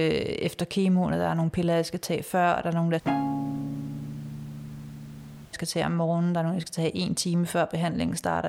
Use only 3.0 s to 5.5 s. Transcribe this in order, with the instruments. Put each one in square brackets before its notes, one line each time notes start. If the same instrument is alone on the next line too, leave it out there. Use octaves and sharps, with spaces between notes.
[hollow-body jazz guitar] D2 A#2 C#4 F5 G#5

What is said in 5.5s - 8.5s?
skal tage om morgenen, der er nogle, jeg skal tage en time før behandlingen starter,